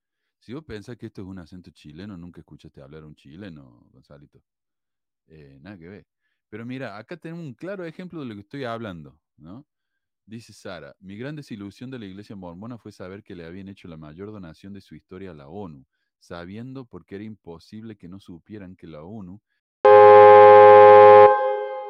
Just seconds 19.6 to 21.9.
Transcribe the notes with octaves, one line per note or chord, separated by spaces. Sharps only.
G#4 C5